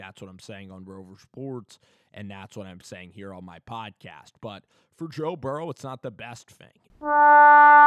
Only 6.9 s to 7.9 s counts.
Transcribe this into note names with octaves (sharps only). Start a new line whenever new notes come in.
D4